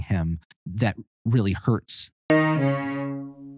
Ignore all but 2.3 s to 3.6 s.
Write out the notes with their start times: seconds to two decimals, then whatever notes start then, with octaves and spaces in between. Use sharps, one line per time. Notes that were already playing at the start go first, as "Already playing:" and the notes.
Already playing: D#3 D#4
2.60 C#3 C#4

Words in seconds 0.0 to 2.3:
him that really hurts